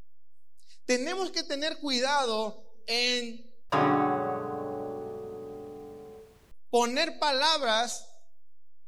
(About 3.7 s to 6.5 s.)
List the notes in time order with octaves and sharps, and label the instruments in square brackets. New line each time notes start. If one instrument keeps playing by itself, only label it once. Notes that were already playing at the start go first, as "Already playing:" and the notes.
[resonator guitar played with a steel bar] G2 B2 D3 F#3 G#3 C#4